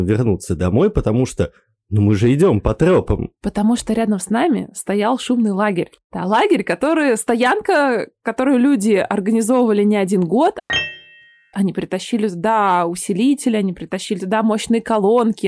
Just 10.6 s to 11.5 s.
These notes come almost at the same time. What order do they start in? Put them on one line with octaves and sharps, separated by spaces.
A#6 G7 E7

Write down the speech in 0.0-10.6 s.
вернуться домой, потому что Ну мы же идем по тропам. Потому что рядом с нами стоял шумный лагерь. Да, лагерь, который, стоянка, которую люди организовывали не один год.